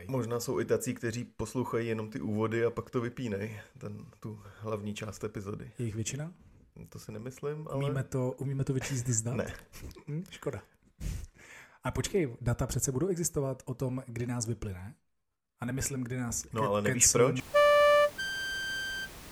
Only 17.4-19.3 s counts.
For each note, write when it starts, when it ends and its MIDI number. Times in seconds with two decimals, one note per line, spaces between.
17.55 18.04 74
18.19 19.04 91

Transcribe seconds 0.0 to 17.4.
Možná jsou i tací, kteří poslouchají jenom ty úvody a pak to vypínej, ten, tu hlavní část epizody. Je jich většina? To si nemyslím, ale... Umíme to, umíme to vyčíst z dat? Ne. Hm, škoda. A počkej, data přece budou existovat o tom, kdy nás vyplyne. A nemyslím, kdy nás No ke- ale nevíš proč?